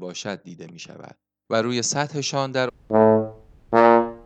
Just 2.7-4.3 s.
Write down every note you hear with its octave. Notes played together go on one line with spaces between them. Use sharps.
A2
A#2